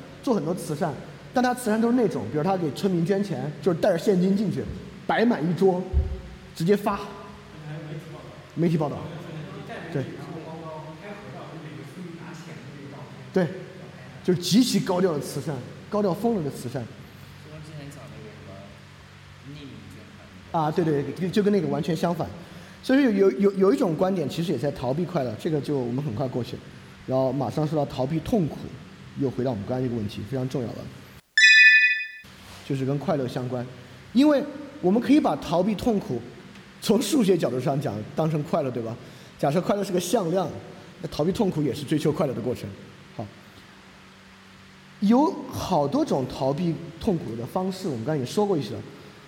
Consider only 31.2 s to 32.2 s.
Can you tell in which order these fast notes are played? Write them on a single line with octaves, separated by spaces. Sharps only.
A6 B6 D#7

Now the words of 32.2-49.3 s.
就是跟快乐相关。因为我们可以把逃避痛苦，从数学角度上讲当成快乐，对吧？假设快乐是个向量，那逃避痛苦也是追求快乐的过程。好有好多种逃避痛苦的方式，我们刚才也说过一些了，